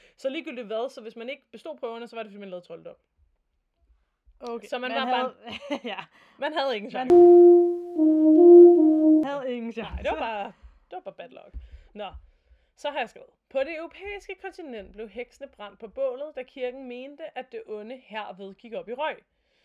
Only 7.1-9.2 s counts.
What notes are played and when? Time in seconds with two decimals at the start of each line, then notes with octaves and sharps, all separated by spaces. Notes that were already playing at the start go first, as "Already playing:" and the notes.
Already playing: F4
7.97 D#4
8.37 F4
8.77 D#4